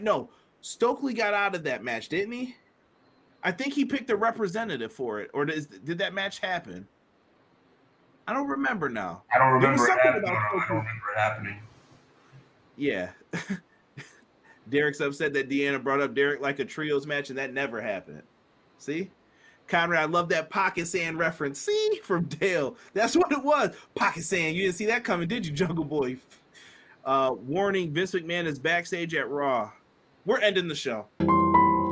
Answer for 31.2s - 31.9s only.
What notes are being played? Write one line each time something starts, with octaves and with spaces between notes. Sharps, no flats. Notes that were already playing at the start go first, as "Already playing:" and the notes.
Already playing: F2 E3 G3
C6
B5